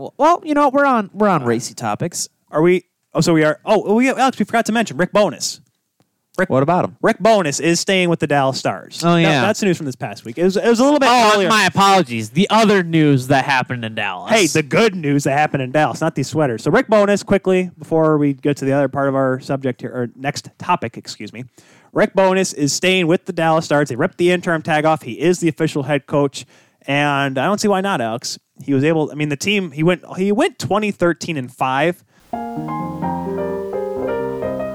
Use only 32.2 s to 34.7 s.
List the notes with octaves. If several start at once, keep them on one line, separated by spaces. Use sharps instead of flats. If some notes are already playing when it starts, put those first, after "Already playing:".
A#3 F5 G#5
D#3
G#5 C6
F2
F2 G5 A#5
G3
A#4 D5
G3
G3 G#4 C5
C2
C5
A#4 D5
C3
C2 C5 D#5
D#5